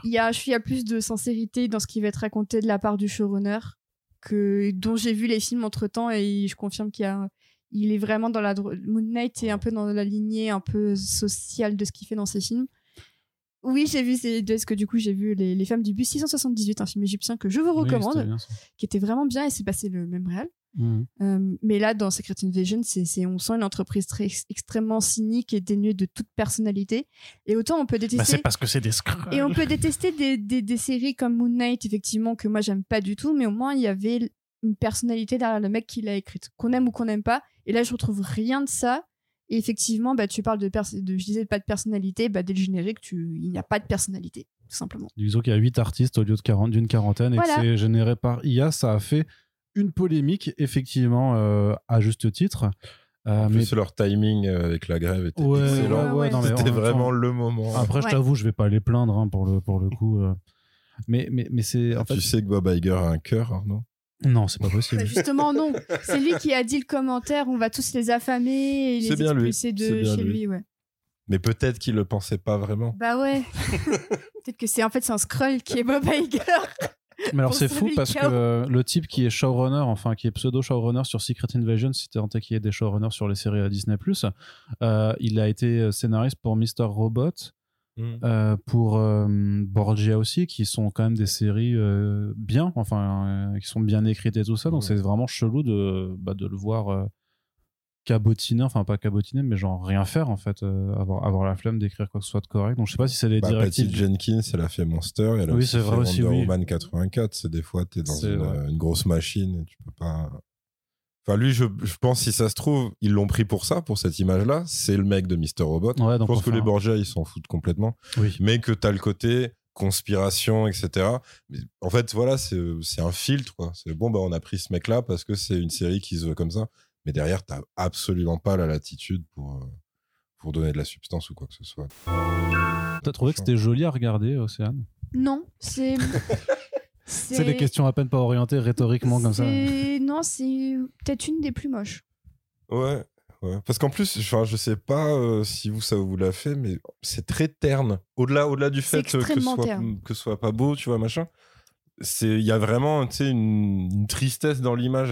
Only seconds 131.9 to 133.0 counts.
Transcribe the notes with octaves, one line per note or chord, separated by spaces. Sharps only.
F2 E3 A4 C#6
F6 G6 E7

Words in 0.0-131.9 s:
Il y a, je suis à plus de sincérité dans ce qui va être raconté de la part du showrunner que dont j'ai vu les films entre temps et je confirme qu'il y a, il est vraiment dans la Moon Knight est un peu dans la lignée un peu sociale de ce qu'il fait dans ses films. Oui, j'ai vu ces deux, parce que du coup j'ai vu les, les femmes du bus 678, un film égyptien que je vous recommande, bien, qui était vraiment bien et c'est passé le même réel. Mhm. Euh, mais là, dans Secret Invasion, c'est, c'est, on sent une entreprise très extrêmement cynique et dénuée de toute personnalité. Et autant on peut détester. Bah, c'est parce que c'est des. Et on peut détester des, des, des séries comme Moon Knight, effectivement, que moi j'aime pas du tout, mais au moins il y avait une personnalité derrière le mec qui l'a écrite, qu'on aime ou qu'on n'aime pas. Et là, je retrouve rien de ça. Et effectivement, bah, tu parles de, je disais pas de personnalité, bah, dès le générique, tu, il n'y a pas de personnalité, tout simplement. Disons qu'il y a 8 artistes au lieu de 40, d'une quarantaine et que c'est généré par IA. Ça a fait une polémique, effectivement, euh, à juste titre. Euh, En mais plus, leur timing euh, avec la grève était Ouais, excellent. ouais, ouais. C'était vraiment temps- le moment. Après, je t'avoue, je vais pas les plaindre hein, pour le pour le coup. euh. Mais mais mais c'est en fait Tu sais que Bob Iger a un cœur, Arnaud non, c'est pas possible. Bah, justement, non. C'est lui qui a dit le commentaire, on va tous les affamer et les expulser de chez lui. lui, ouais. Mais peut-être qu'il le pensait pas vraiment. Bah ouais. Peut-être que c'est en fait c'est un scroll qui est Bob Iger. Mais alors c'est fou parce que euh, le type qui est showrunner, enfin qui est pseudo showrunner sur Secret Invasion, si tant est qu'il y ait des showrunners sur les séries à Disney+, euh, il a été scénariste pour Mr. Robot, Hmm. euh, pour euh, Borgia aussi, qui sont quand même des séries euh, bien, enfin euh, qui sont bien écrites et tout ça. Donc c'est vraiment chelou de bah, de le voir euh, cabotiner, enfin pas cabotiner, mais genre rien faire en fait, euh, avoir avoir la flemme d'écrire quoi que ce soit de correct. Donc je sais pas si c'est les Bah, directives. Patty Jenkins, elle a fait Monster, et elle a Oui, fait vrai aussi, Wonder oui. Woman 84. C'est des fois, t'es dans une, une grosse machine, et tu peux pas. Enfin, lui, je, je pense, si ça se trouve, ils l'ont pris pour ça, pour cette image-là. C'est le mec de Mr. Robot. Ouais, je pense que les Borgia, ils s'en foutent complètement. Oui. Mais que t'as le côté conspiration, etc. Mais en fait, voilà, c'est un filtre, quoi. C'est bon, bah, on a pris ce mec-là parce que c'est une série qui se veut comme ça. Mais derrière, t'as absolument pas la latitude pour, euh, pour donner de la substance ou quoi que ce soit.